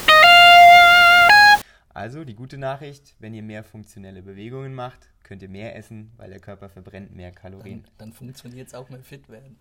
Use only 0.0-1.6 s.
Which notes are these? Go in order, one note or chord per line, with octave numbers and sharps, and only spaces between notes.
D#5
F5
G#5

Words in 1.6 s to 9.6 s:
Also die gute Nachricht, wenn ihr mehr funktionelle Bewegungen macht, könnt ihr mehr essen, weil der Körper verbrennt mehr Kalorien. Dann, dann funktioniert es auch mehr fit werden.